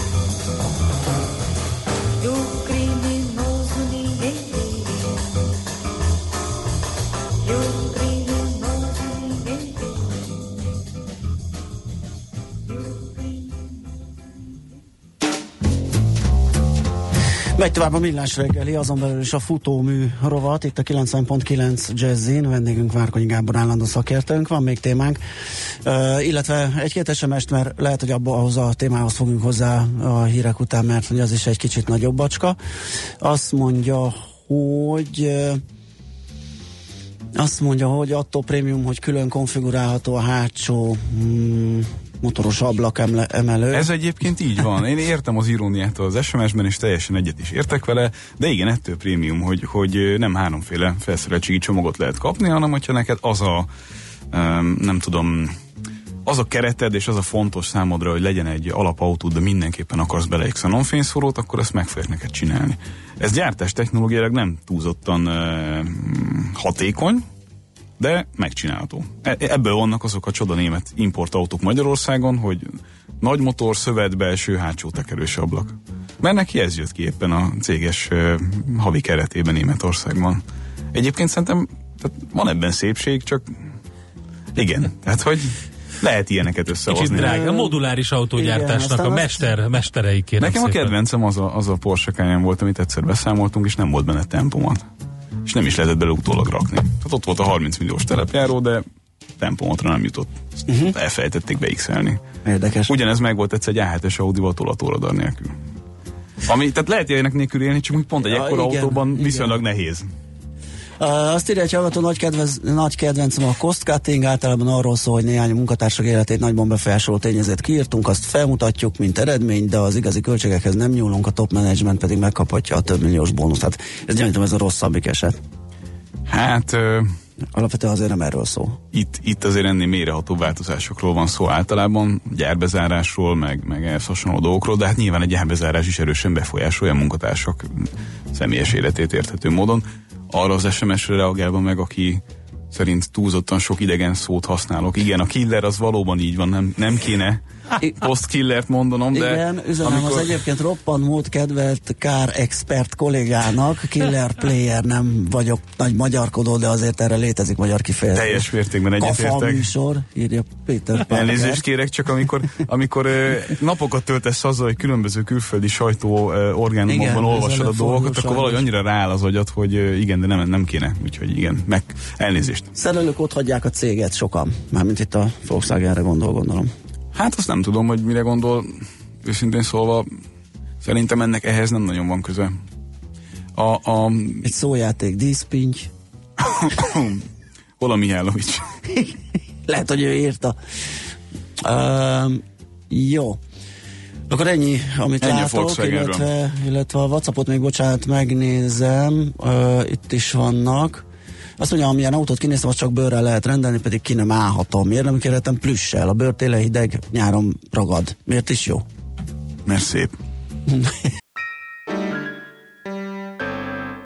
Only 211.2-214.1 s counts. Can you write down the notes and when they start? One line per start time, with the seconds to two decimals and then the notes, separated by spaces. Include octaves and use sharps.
211.36 E6 A#6 D7 D#7
211.87 G3 A3 D#4 E4 F#4 A4
212.11 D3 F6 G#6
212.26 G#6
212.85 G3
213.40 G1 C4 A4 C#5 G6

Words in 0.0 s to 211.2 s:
Megy tovább a millás reggeli, azon belül is a futómű rovat, itt a 90.9 Jazzin, vendégünk Várkonyi Gábor állandó szakértőnk, van még témánk, uh, illetve egy-két SMS, mert lehet, hogy abba ahhoz a témához fogunk hozzá a hírek után, mert hogy az is egy kicsit nagyobb bacska. Azt mondja, hogy uh, azt mondja, hogy attól prémium, hogy külön konfigurálható a hátsó mm, motoros ablak emelő. Ez egyébként így van. Én értem az iróniát az SMS-ben, és teljesen egyet is értek vele, de igen, ettől prémium, hogy, hogy nem háromféle felszereltségi csomagot lehet kapni, hanem hogyha neked az a, nem tudom, az a kereted és az a fontos számodra, hogy legyen egy alapautód, de mindenképpen akarsz bele egy xenonfényszórót, akkor ezt meg fogják neked csinálni. Ez gyártás technológiailag nem túlzottan uh, hatékony, de megcsinálható. E- ebből vannak azok a csoda német importautók Magyarországon, hogy nagy motor, szövet, belső, hátsó tekerős ablak. Mert neki ez jött ki éppen a céges havi keretében Németországban. Egyébként szerintem tehát van ebben szépség, csak igen, tehát hogy lehet ilyeneket Kicsit összehozni. drága. A moduláris autógyártásnak aztán a azt- mester, mesterei kérem Nekem a szépen. kedvencem az a, az a Porsche Cayenne volt, amit egyszer beszámoltunk, és nem volt benne tempomat. És nem is lehetett bele utólag rakni. Tehát ott volt a 30 milliós telepjáró, de tempomatra nem jutott. Ezt uh-huh. elfelejtették beixelni. Érdekes. Ugyanez meg volt egyszer egy A7-es Audi-val tolatóradar nélkül. Ami, tehát lehet ilyenek nélkül élni, csak úgy pont egy Ja, ekkora igen, autóban igen. viszonylag nehéz. Azt írja egy hallgató, nagy, kedvez, nagy kedvencem a cost cutting, általában arról szól, hogy néhány munkatársak életét nagyban befolyásoló tényezőt kiírtunk, azt felmutatjuk, mint eredmény, de az igazi költségekhez nem nyúlunk, a top management pedig megkaphatja a több milliós bónuszt. Hát ez gyanítom, ez a rosszabbik eset. Hát ö, Alapvetően azért nem erről szól. itt, itt azért ennél mélyreható változásokról van szó általában, gyárbezárásról, meg, meg ehhez hasonló dolgokról, de hát nyilván egy gyárbezárás is erősen befolyásolja a munkatársak személyes életét érthető módon. Arra az SMS-re reagálva meg, aki szerint túlzottan sok idegen szót használok. Igen, a killer az valóban így van, nem, nem kéne post-killert mondanom, de Igen, üzenem amikor- az egyébként roppant mód kedvelt kár expert kollégának, killer player nem vagyok nagy magyarkodó, de azért erre létezik magyar kifejezés. teljes mértékben egyetértek. műsor, írja Péter Parker. Elnézést kérek, csak amikor, amikor napokat töltesz azzal, hogy különböző külföldi sajtó orgánumokban olvasod a dolgokat, akkor valahogy annyira rááll az agyat, hogy igen, de nem, nem kéne. Úgyhogy igen, meg elnézést. Szerelők ott hagyják a céget sokan. Mármint itt a Volkswagenre gondol, gondolom. Hát azt nem tudom, hogy mire gondol. Őszintén szólva, szerintem ennek ehhez nem nagyon van köze. A, a Egy szójáték, díszpinty. Hol a Mihálovics? Lehet, hogy ő írta. Um, jó. Akkor ennyi, amit Ennyi látok, illetve, illetve a Whatsappot még, bocsánat, megnézem. Uh, itt is vannak. Azt mondja, amilyen autót kinéztem, azt csak bőrrel lehet rendelni, pedig ki nem állhatom. Miért nem kérhetem plüssel? A bőr télen hideg, nyáron ragad. Miért is jó? Mert szép.